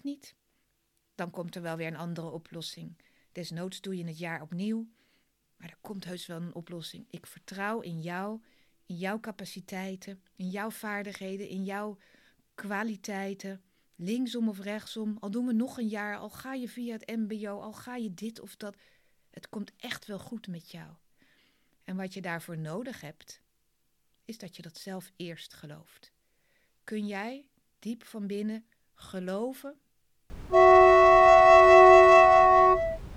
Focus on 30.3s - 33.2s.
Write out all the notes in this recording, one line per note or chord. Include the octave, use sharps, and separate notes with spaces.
F#4 E5